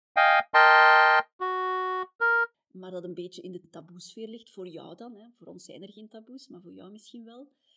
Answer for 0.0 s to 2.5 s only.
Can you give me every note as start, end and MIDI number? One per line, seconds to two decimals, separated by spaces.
0.16 0.39 75
0.16 0.39 77
0.16 0.39 79
0.16 0.39 80
0.54 1.19 70
0.54 1.19 75
0.54 1.19 79
0.54 1.19 81
0.54 1.19 84
1.40 2.02 66
2.21 2.43 70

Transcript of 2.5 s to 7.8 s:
maar dat een beetje in de taboesfeer ligt, voor jou dan. Hè. Voor ons zijn er geen taboes, maar voor jou misschien wel.